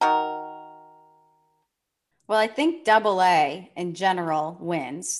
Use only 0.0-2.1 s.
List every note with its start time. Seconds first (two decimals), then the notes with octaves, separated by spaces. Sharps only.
0.01 D#3 F#4 A#4